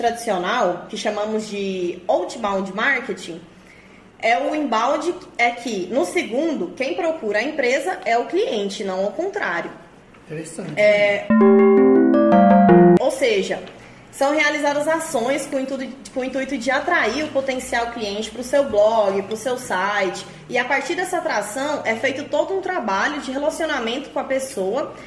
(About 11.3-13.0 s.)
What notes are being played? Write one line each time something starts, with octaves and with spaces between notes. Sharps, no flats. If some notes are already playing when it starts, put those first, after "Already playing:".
Already playing: A3
G4
G4
C4
E4
D5
G3 F5
G3 F5
F3 F4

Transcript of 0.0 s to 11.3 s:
tradicional, que chamamos de outbound marketing, é o embalde é que no segundo quem procura a empresa é o cliente, não ao contrário. Interessante. É,